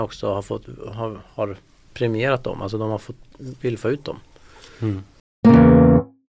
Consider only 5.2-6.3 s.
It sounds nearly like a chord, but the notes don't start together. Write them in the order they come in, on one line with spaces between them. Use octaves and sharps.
A#3 C#3 E2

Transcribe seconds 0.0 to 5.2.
också har, fått, har, har premierat dem. Alltså de har fått, vill få ut dem. Mm.